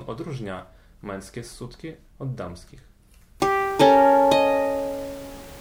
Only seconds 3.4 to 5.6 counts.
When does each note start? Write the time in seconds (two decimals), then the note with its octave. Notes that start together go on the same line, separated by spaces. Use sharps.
3.42 G4
3.79 C#4 A4 A#4
4.31 D#5